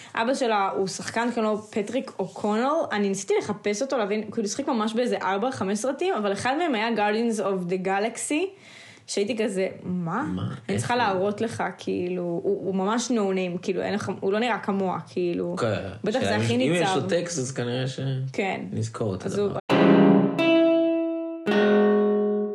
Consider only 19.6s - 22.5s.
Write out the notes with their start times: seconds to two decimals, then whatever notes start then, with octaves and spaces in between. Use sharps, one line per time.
19.70 C#3 E3 F3 G3 G#3 C4
20.39 E4
21.47 G#3 F#4